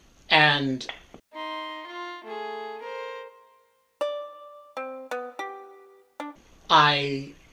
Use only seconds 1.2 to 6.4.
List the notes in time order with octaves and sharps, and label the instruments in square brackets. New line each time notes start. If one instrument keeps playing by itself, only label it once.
[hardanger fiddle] D#4 C6
F4
A3 G#4
A#4 C5
[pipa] D5
C4
B3
G4
D4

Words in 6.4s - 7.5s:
I